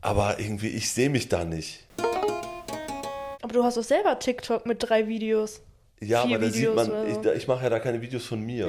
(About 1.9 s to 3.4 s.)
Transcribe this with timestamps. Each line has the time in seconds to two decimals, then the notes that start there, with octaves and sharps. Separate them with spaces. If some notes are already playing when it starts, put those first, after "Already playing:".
1.98 F4
2.04 A#4
2.13 D#4 F#4
2.23 G#4
2.28 F4
2.43 F4
2.68 C#4
2.73 D#4
2.88 C#4
3.03 C#4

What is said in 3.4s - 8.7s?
Aber du hast doch selber TikTok mit drei Videos. Ja, aber da sieht man, so. ich, ich mache ja da keine Videos von mir.